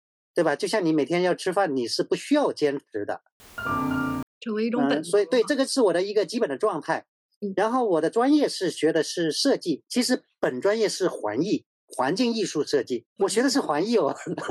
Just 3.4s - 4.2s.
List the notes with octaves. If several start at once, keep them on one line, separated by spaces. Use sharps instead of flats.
F6
F#1 F2 D3 D6
F6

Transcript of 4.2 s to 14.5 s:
成为一种本，所以对这个是我的一个基本的状态。然后我的专业是学的是设计，其实本专业是环艺，环境艺术设计，我学的是环艺哦，